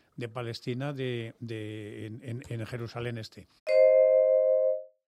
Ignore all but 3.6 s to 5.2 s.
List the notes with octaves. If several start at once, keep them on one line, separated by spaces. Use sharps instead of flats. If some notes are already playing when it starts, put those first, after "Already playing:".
C5 D#5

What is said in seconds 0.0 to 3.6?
de Palestina de, de en, en, Jerusalén Este.